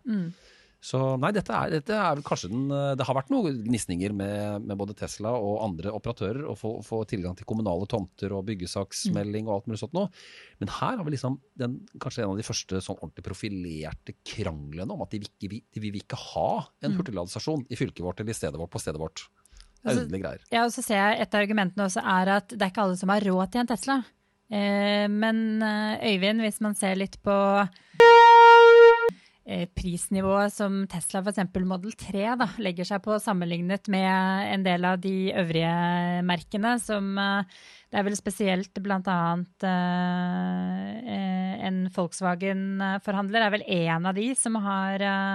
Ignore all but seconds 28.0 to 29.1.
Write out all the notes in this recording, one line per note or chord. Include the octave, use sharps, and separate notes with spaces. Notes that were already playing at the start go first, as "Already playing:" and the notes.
Already playing: A#4